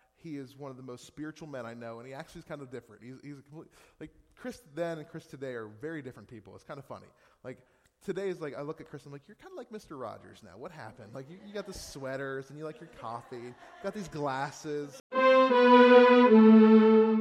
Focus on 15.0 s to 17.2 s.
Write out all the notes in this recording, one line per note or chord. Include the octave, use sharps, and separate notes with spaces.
C4 C5
B3 B4
A3 A4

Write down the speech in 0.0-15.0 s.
he is one of the most spiritual men I know, and he actually is kind of different. He's, he's a complete, like, Chris then and Chris today are very different people. It's kind of funny. Like, today is like, I look at Chris, and I'm like, you're kind of like Mr. Rogers now. What happened? Like, you, you got the sweaters, and you like your coffee, got these glasses.